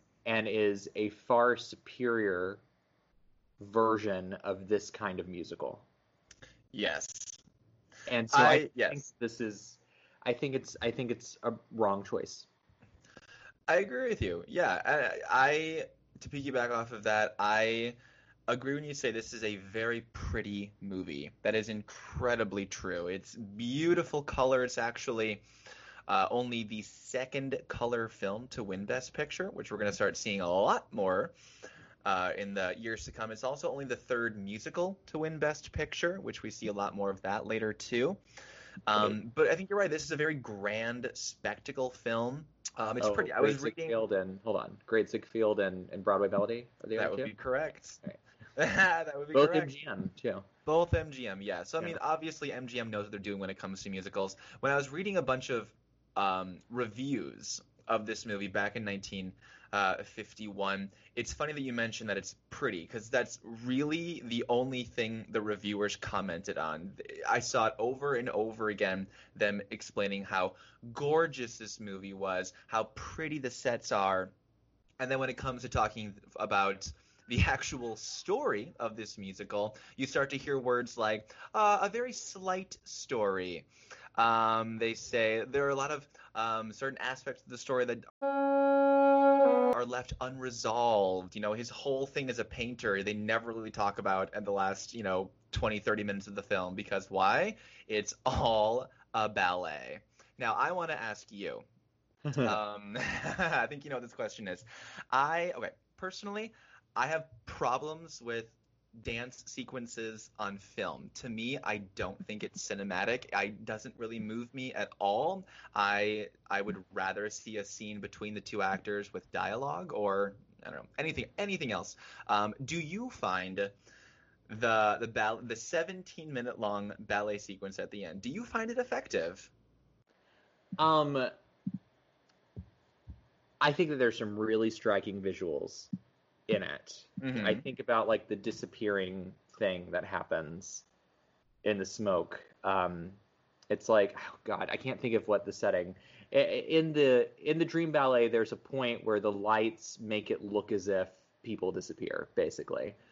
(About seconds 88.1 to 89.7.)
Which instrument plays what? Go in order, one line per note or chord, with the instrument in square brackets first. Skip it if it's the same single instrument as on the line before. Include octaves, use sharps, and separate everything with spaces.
[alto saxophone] C#4
C#4
B3